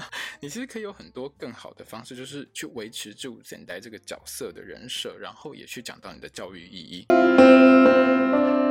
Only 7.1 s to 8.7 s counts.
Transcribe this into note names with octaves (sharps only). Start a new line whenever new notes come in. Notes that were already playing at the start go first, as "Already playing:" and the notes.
Already playing: C4 E4 F4
C4
C4
D4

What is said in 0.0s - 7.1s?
你其实可以有很多更好的方式，就是去维持住沈呆这个角色的人设，然后也去讲到你的教育意义。